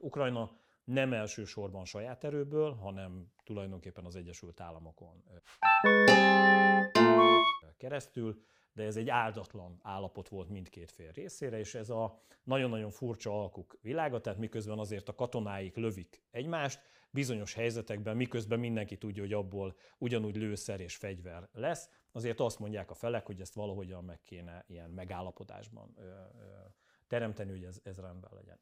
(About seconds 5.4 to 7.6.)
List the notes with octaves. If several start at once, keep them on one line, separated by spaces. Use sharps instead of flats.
G5 A5 E6
G#3 B4 C#6 A6
G3 C4 G#4
A#2 A3 C6
C#6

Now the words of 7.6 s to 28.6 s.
keresztül, de ez egy áldatlan állapot volt mindkét fél részére, és ez a nagyon-nagyon furcsa alkuk világa, tehát miközben azért a katonáik lövik egymást, bizonyos helyzetekben, miközben mindenki tudja, hogy abból ugyanúgy lőszer és fegyver lesz, azért azt mondják a felek, hogy ezt valahogyan meg kéne ilyen megállapodásban ö, teremteni, hogy ez, ez rendben legyen.